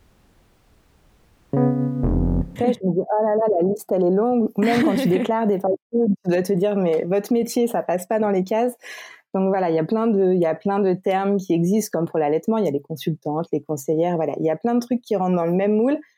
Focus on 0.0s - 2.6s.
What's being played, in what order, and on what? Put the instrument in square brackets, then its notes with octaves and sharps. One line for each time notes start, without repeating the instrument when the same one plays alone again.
[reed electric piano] C#3 B3
[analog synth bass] F1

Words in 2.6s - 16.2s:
fais. Je me dis, oh là là, la liste, elle est longue. Même quand tu déclares des papiers, tu dois te dire, mais votre métier, ça passe pas dans les cases. Donc voilà, il y a plein de, il y a plein de termes qui existent, comme pour l'allaitement, il y a les consultantes, les conseillères, voilà. Il y a plein de trucs qui rentrent dans le même moule.